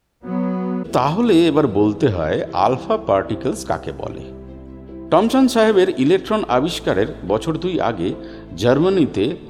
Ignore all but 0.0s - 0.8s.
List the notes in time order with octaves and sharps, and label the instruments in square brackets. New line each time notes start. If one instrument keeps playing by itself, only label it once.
[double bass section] F#3 B3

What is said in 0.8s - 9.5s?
তাহলে এবার বলতে হয় আলফা পার্টিকেলস কাকে বলে? টমসন সাহেবের ইলেকট্রন আবিষ্কারের বছর দুই আগে জার্মানিতে